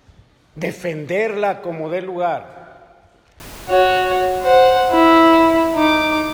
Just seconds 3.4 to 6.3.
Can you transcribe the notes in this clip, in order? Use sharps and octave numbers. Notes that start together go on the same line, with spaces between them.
F#4 C#5
C5 F#5
E4
D#4 D6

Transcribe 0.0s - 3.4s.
defenderla como dé lugar